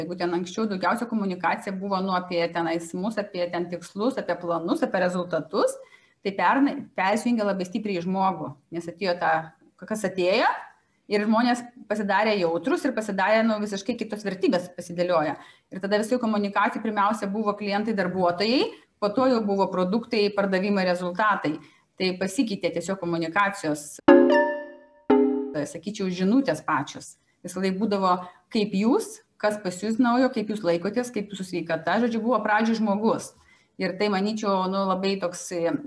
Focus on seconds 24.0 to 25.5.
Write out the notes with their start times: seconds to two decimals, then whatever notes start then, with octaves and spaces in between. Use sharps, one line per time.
24.08 C4 D4 F4 G#4 C#5
24.30 D5 A#5 A6
25.10 C4 D4 G#4